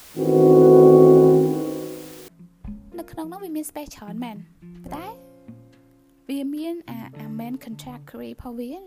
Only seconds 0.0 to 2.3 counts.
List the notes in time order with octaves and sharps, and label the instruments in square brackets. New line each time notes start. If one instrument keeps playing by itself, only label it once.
[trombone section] A1 D#3 C4 F#4 B4